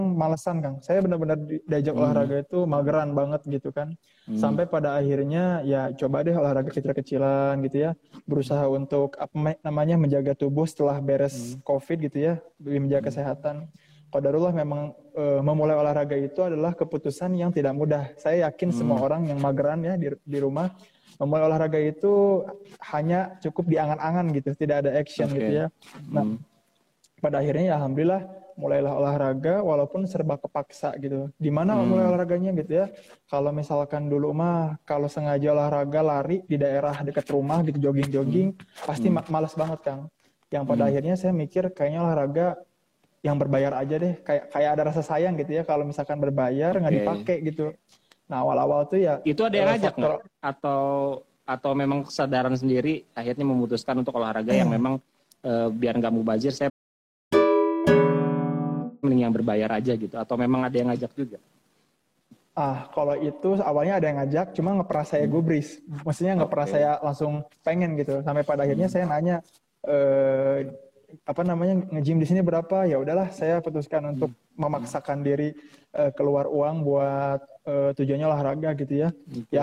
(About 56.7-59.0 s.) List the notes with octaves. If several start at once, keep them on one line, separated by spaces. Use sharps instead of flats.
E4 G#4 B4 D5
D3 E3 B3 G#4 C#5